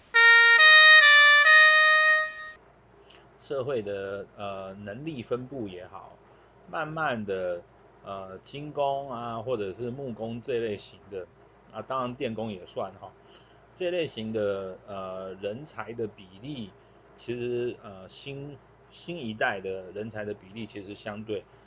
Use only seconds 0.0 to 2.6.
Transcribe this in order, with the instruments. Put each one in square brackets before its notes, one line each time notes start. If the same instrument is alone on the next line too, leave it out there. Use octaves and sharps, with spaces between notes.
[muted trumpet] A#4
D#5
D5
D#5